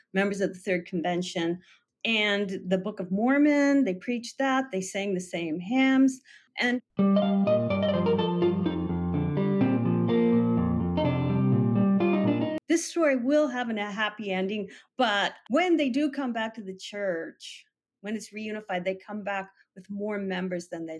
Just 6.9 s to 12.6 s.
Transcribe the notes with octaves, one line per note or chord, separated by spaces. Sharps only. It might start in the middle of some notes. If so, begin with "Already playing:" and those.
G3
D#5
G3 F5
A#2 D#5
G2 D5
D#5
D5
F3 C5
A#4
F3 A4
G2 F4
F2 D#4
F2
D3
G3
A#2 C4
F3
F3 A#3
A#2
F2
F2
D#4
C3 D4
G3
A#2
G3
G3 F4
D#4
A#2 D4
D#4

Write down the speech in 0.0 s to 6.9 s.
members of the Third Convention. And the Book of Mormon, they preached that. They sang the same hymns. And